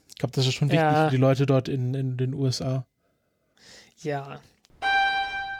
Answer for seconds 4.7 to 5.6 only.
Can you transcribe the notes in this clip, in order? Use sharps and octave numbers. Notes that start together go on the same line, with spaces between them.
G5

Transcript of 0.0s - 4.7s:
Ich glaube, das ist schon wichtig Ja. für die Leute dort in, in den USA. Ja.